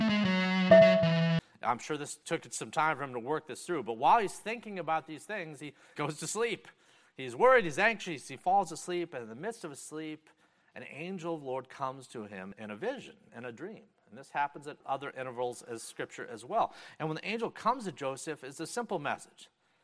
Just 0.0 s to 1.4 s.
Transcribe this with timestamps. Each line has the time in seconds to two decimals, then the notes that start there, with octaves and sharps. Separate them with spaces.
0.01 A3
0.09 G#3
0.25 F#3
0.71 F#3 E5
0.81 F#3
1.03 E3